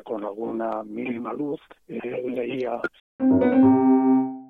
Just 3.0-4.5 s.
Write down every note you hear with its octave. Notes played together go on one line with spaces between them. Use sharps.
C4
F#2
B3
C4
C3